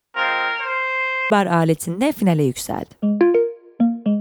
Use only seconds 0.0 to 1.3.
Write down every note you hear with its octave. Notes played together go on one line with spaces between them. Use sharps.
G#3 C4 F4 A#4
C5